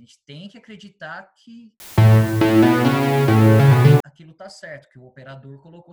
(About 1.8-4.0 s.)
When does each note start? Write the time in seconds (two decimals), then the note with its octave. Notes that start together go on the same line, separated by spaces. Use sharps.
1.98 A2
2.41 A2
2.62 B2
2.85 C#3
3.28 A2
3.59 C#3
3.71 B2
3.85 D3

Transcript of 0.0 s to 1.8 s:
gente tem que acreditar que